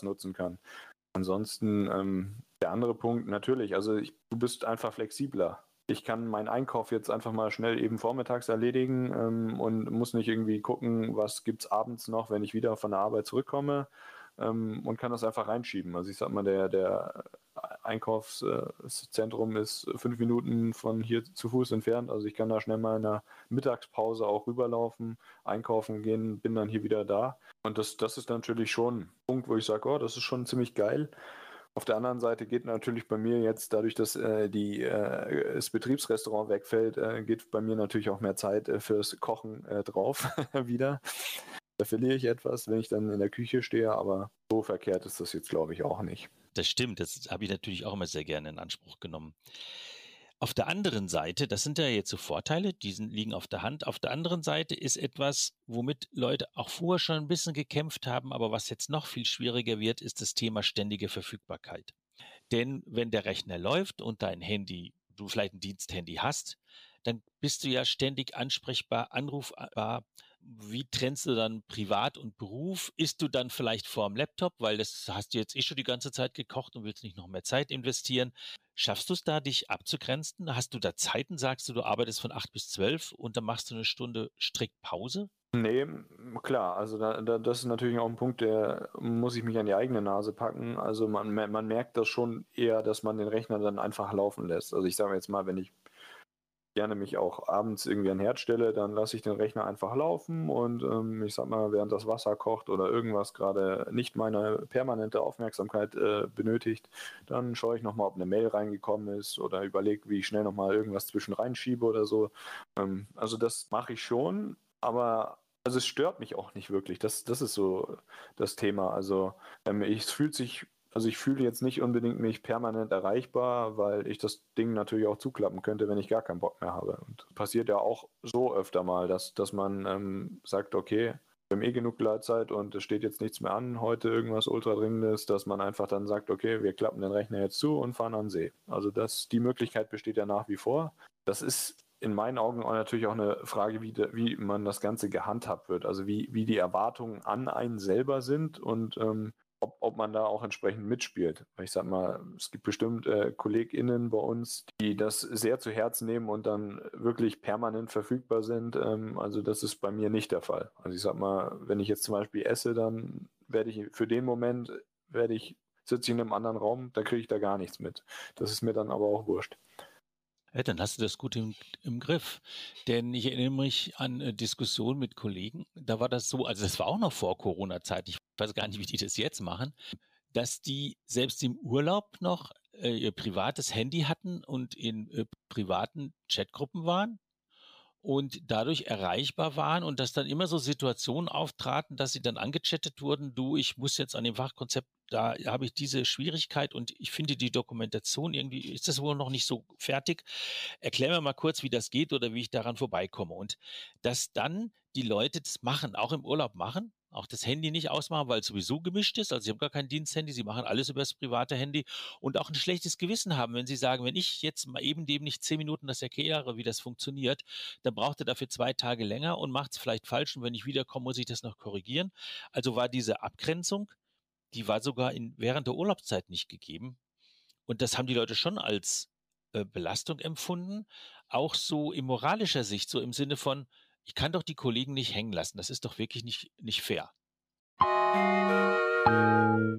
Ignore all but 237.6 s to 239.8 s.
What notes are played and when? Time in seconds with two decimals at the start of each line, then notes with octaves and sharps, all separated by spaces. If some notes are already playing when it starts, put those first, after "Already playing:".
237.81 F#4 D#5 E5 G#5 C6
238.14 G3 F5
238.48 A#4
239.06 A2 G#5 D#6 G6